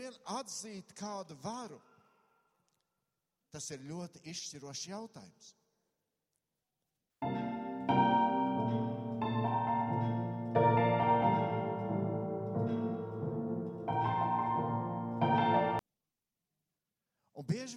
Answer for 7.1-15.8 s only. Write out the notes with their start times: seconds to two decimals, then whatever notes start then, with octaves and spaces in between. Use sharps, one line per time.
7.22 C3 G3 A#3 F5 A5
7.89 C3 G3 A#3 G5 A#5
8.56 A#2 A3
9.22 A#2 A3 A5 C6
9.44 G5 A#5
9.67 F5 A5
9.88 A#2 F3 A3
10.55 A#2 F3 A3 A#4 D5
10.77 F5 A5
11.00 G5 A#5
11.21 A2 E3 G3 F5 A5
11.89 A2 E3 G3
12.55 A2 F3 A#3
13.22 A2 F3 A#3
13.88 A#2 F3 A#3 G5 A#5
14.04 A5 C6
14.21 G5 A#5
14.38 A5 C6
14.55 A#2 F3 A#3
15.21 A2 F3 A#3 G5 A#5
15.38 F5 A5
15.54 D5 F5